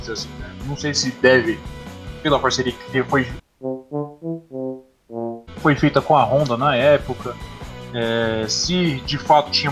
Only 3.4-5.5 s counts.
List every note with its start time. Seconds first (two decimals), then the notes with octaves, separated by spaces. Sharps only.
3.63 C3
3.92 D3
4.23 E3
4.52 C3
5.12 A#2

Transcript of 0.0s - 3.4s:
dizer assim. Né? Não sei se deve pela parceria que foi,